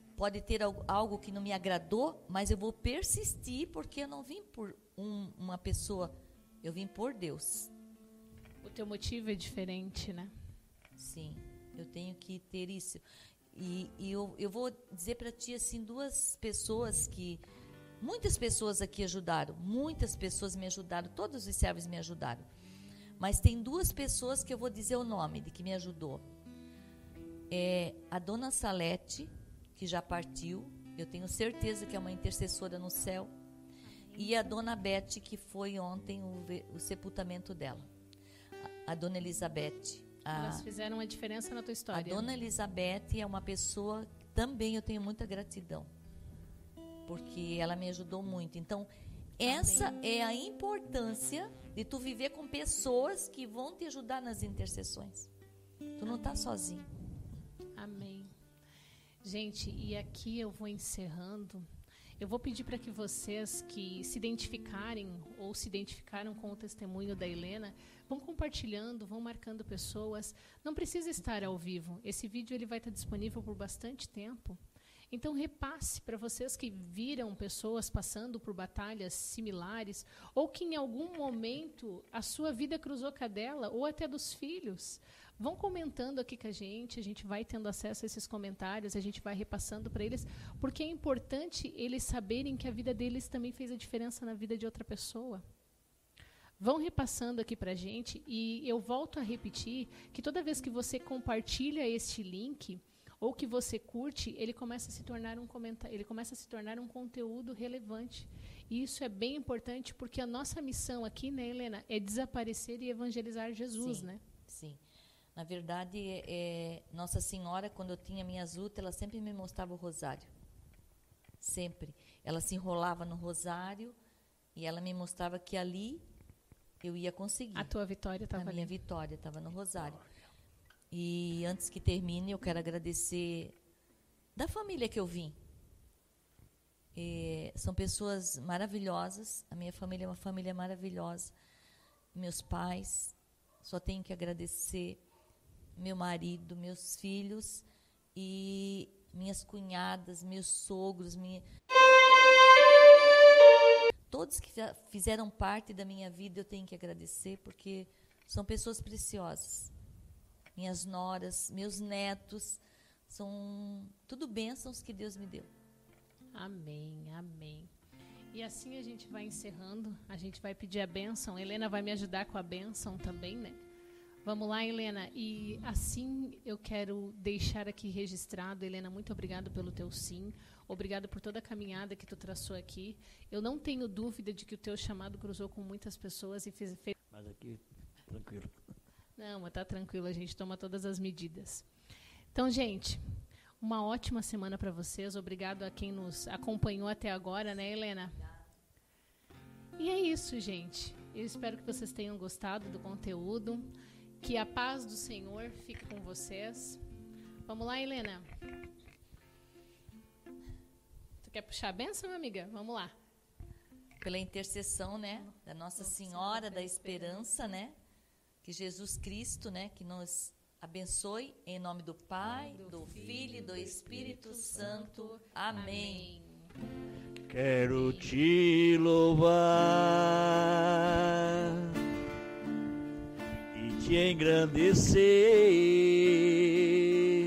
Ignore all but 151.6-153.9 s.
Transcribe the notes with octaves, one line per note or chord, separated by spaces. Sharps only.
C5
C5
D5
D5
A#4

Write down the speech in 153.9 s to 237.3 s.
todos que fizeram parte da minha vida, eu tenho que agradecer porque são pessoas preciosas. Minhas noras, meus netos, são tudo bênçãos que Deus me deu. Amém, amém. E assim a gente vai encerrando. A gente vai pedir a bênção. Helena vai me ajudar com a bênção também, né? Vamos lá, Helena. E assim eu quero deixar aqui registrado, Helena, muito obrigado pelo teu sim. Obrigado por toda a caminhada que tu traçou aqui. Eu não tenho dúvida de que o teu chamado cruzou com muitas pessoas e fez. fez... Mas aqui, tranquilo. Não, mas tá tranquilo, a gente toma todas as medidas. Então, gente, uma ótima semana para vocês. Obrigado a quem nos acompanhou até agora, né, Helena? E é isso, gente. Eu espero que vocês tenham gostado do conteúdo. Que a paz do Senhor fique com vocês. Vamos lá, Helena. Tu quer puxar a benção, amiga? Vamos lá. Pela intercessão, né, da Nossa Senhora da Esperança, né? Que Jesus Cristo, né, que nos Abençoe em nome do Pai, do, Filho e do Espírito Santo. Amém. quero te louvar e te engrandecer